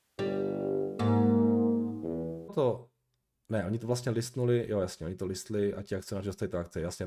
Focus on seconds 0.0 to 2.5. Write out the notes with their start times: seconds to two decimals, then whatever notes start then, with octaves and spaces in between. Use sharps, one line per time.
0.19 G1 G3
0.99 G#2 A#3
2.02 E2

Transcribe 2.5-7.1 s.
to ne, oni to vlastně listnuli, jo jasně, oni to listli a ti akcionáři dostali to akce, jasně